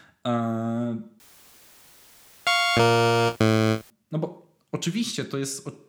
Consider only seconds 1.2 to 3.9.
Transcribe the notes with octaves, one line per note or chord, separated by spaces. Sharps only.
F5 C#6
A#2 A#3
A2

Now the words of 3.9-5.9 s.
no bo Oczywiście to jest